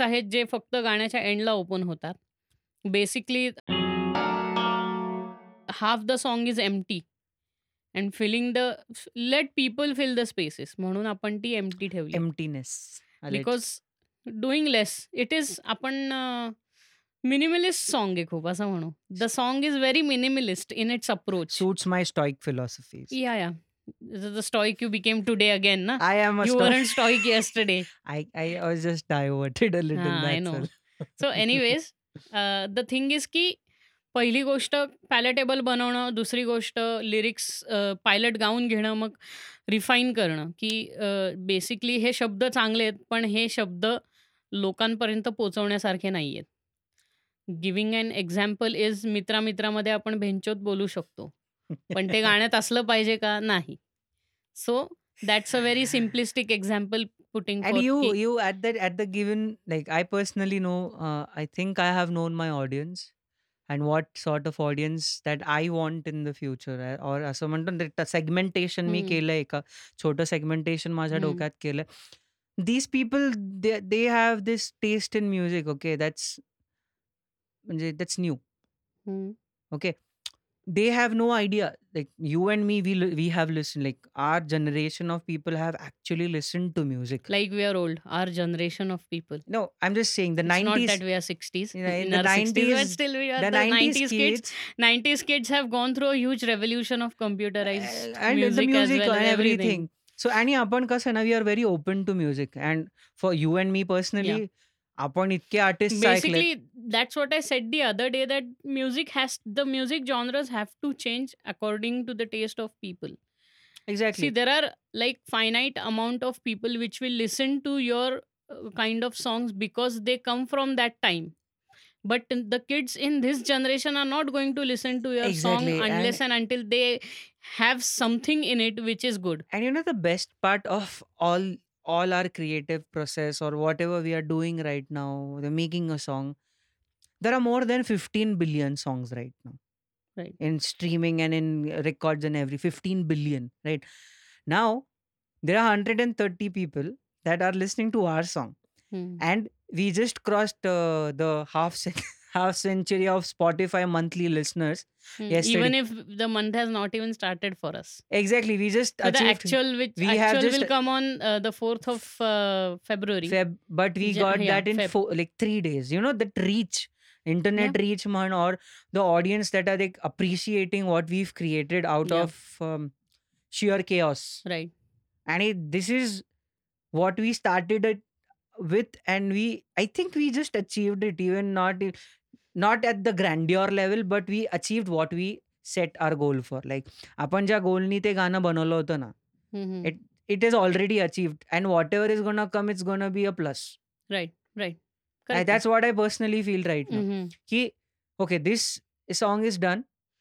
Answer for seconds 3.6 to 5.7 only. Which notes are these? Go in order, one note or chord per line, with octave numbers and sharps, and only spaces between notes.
F2 F#3 G#4
F#3 A3 D4 A#4
A#3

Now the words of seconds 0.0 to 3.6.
आहेत जे फक्त गाण्याच्या एंडला ओपन होतात basically